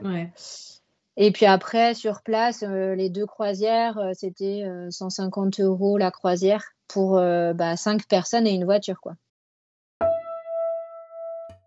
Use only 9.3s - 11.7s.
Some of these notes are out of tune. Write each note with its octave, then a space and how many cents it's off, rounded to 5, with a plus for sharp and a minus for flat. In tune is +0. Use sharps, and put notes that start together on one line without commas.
E5 +5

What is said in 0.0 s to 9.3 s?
Ouais. Et puis après, sur place, les deux croisières, c'était 150 euros la croisière pour euh, bah, cinq personnes et une voiture, quoi.